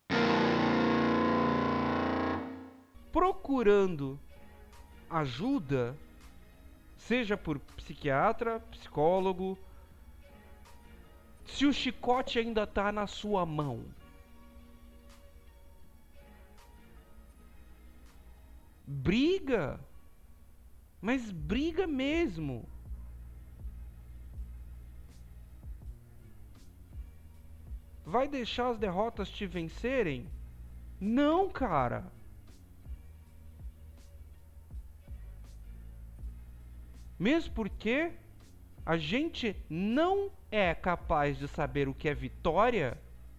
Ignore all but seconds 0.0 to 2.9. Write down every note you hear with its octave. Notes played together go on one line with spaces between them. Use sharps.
F2 A#3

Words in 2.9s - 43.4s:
procurando ajuda, seja por psiquiatra, psicólogo, se o chicote ainda está na sua mão. Briga, mas briga mesmo. Vai deixar as derrotas te vencerem? Não, cara. Mesmo porque a gente não é capaz de saber o que é vitória